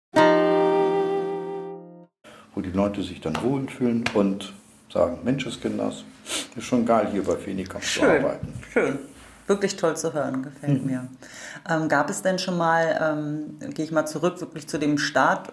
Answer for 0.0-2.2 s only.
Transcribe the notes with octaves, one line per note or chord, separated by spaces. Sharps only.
F3 D#4 G4